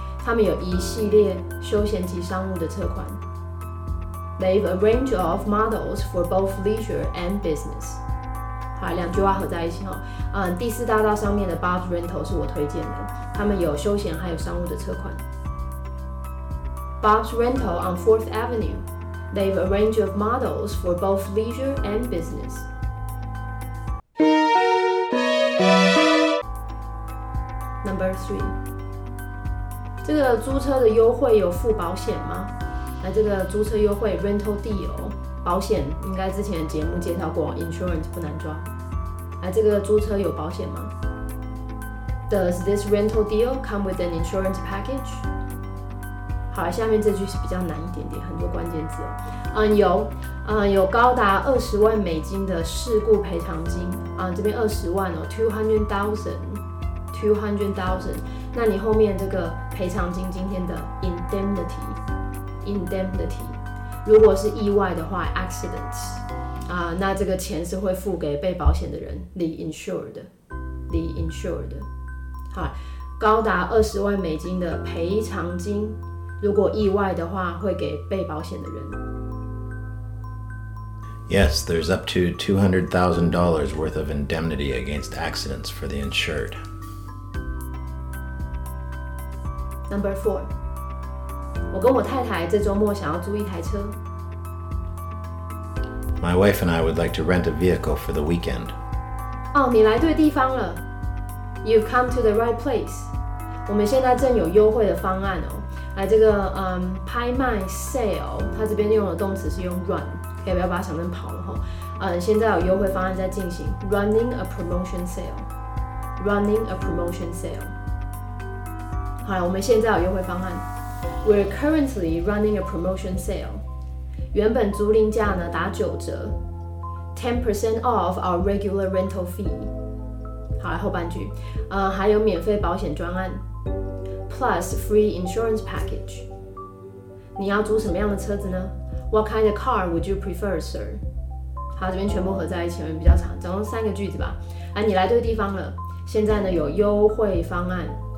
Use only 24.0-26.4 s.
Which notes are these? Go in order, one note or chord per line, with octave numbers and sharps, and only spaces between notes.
D#4 A#4
F#4
B3 C#5 D#5
F#3 B4 D5 E5
D#4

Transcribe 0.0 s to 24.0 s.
他们有一系列休闲及商务的车款。They've a range of models for both leisure and business。好，两句话合在一起哈。嗯，第四大道上面的 Bus Rental 是我推荐的，他们有休闲还有商务的车款。Bob's Rental on Fourth Avenue. They've a range of models for both leisure and business.